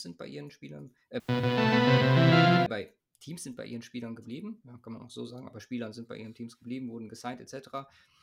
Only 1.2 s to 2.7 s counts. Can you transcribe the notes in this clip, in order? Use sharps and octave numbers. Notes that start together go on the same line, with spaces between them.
B2
B2
A3
B3
C3
C3
E3
F4
F3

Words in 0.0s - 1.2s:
sind bei ihren Spielern, äh,